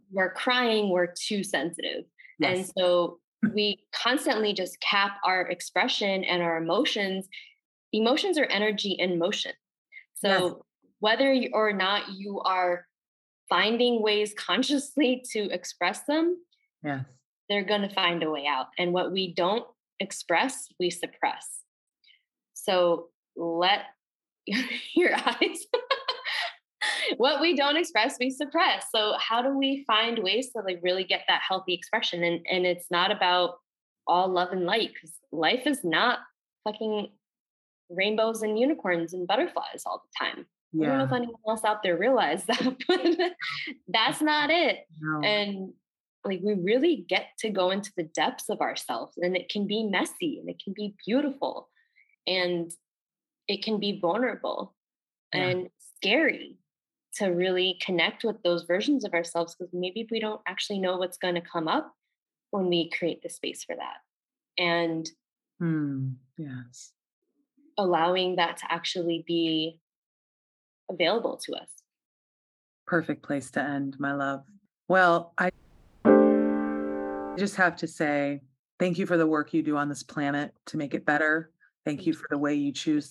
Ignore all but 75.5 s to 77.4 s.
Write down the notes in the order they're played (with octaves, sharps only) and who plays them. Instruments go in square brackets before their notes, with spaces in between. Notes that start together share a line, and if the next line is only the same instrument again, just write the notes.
[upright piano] A3 D4 G4 C5